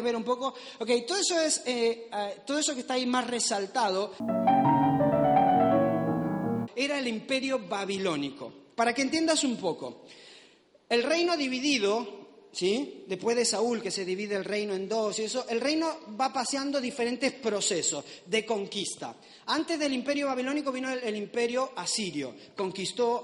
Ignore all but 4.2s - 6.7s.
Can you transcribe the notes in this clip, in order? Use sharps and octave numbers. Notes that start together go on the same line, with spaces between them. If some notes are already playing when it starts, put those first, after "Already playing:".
Already playing: A#1
F#3 E5
C#3 G5
D3 A#5
E1 G5
D2 D5
E5
C#3
F#5
F#3 G5
F#5
A#2
E5
E3 C#5
E3
B1
G3
A#2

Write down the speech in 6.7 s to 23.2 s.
era el imperio babilónico. Para que entiendas un poco. El reino dividido, ¿sí? Después de Saúl, que se divide el reino en dos y eso, el reino va paseando diferentes procesos de conquista. Antes del imperio babilónico vino el, imperio asirio. Conquistó